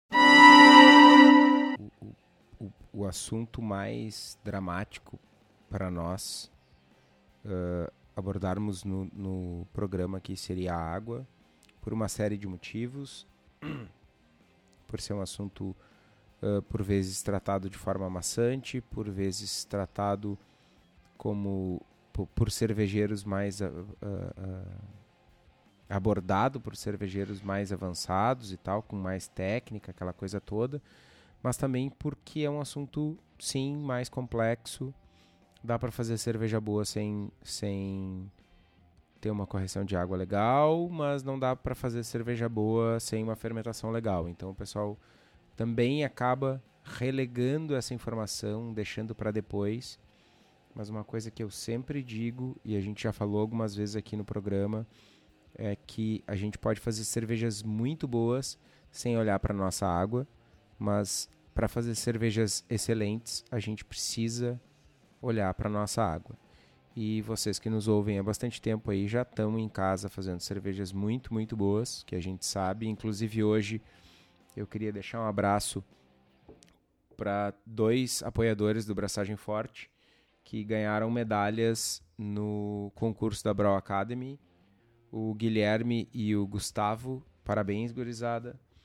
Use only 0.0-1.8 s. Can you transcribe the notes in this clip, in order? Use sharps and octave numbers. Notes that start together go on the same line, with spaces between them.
C4 D4 A#5 B5